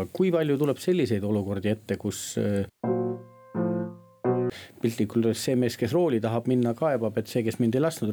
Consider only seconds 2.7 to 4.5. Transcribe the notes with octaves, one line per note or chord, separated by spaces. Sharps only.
A#2 F#3 C5
A2 F3
B2 F#3 C5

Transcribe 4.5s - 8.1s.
piltlikult öeldes see mees, kes rooli tahab minna, kaebab, et see, kes mind ei lasknud